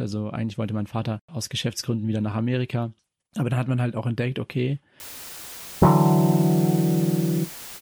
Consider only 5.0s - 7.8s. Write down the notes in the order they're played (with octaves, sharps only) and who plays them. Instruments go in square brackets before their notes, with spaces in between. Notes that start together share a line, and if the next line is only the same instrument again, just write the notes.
[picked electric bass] D3 E3 F#3